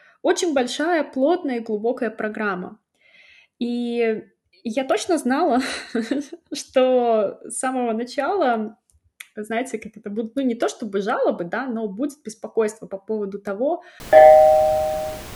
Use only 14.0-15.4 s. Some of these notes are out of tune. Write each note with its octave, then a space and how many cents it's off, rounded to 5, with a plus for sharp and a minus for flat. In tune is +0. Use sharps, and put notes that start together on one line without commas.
D#5 +0 G5 -40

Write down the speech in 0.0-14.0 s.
очень большая, плотная и глубокая программа. И я точно знала, что с самого начала, знаете, как это будет, ну не то чтобы жалобы, да, но будет беспокойство по поводу того,